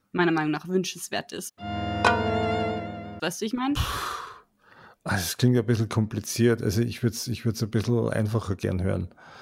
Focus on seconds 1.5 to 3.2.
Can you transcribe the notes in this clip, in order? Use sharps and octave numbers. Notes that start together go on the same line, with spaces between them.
E2 G#2 F5
A3 A#3 B4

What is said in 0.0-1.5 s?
meiner Meinung nach wünschenswert ist.